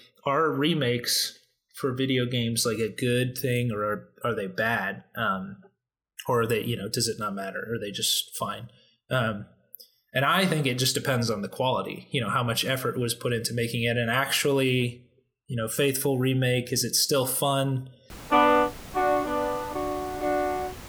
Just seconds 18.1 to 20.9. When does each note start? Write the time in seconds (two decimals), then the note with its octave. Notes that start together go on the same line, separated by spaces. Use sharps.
18.31 B3 D4
18.95 D4 F#4
19.25 B3 D4
19.74 D4 F#4
20.20 D4 F#4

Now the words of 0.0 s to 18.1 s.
are remakes for video games like a good thing or are, are they bad? Um, or are they, you know, does it not matter? Are they just fine? Um, and I think it just depends on the quality, you know, how much effort was put into making it an actually, you know, faithful remake. Is it still fun?